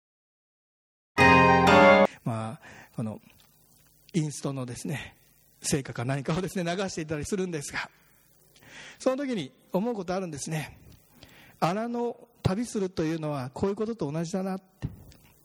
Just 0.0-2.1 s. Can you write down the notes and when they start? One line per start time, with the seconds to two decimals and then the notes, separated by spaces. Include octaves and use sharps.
1.18 F2 C3 G#4 C5 D#5 G5 A#5
1.67 G3 G#3 D4 C#5 F5